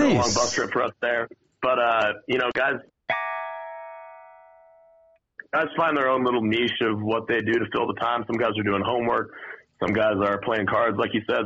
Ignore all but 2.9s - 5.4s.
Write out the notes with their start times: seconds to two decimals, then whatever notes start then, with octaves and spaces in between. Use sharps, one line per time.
3.10 E5 F#5 G#5 A#5 D6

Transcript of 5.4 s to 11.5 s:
guys find their own little niche of what they do to fill the time. Some guys are doing homework. Some guys are playing cards, like you said.